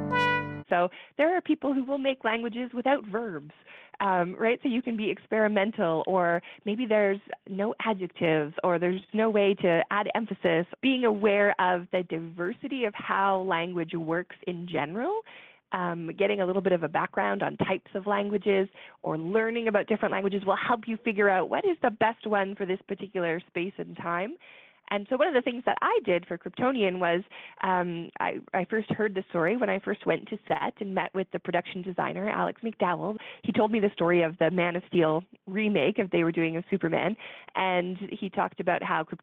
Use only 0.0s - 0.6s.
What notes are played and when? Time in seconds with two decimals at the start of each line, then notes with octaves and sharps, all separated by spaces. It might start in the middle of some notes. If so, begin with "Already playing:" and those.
Already playing: G1 G2 D3 A3 D4
0.11 B4